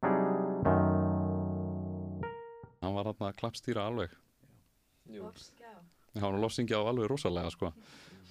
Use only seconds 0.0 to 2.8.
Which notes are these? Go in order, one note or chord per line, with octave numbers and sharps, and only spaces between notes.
C3 F#3 G3 D4 D#4 G#4
F#2 D#3 A3
A#4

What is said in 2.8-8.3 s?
Hann var hérna klappstýra alveg. Jú það var lofsingja á alveg rosalega sko.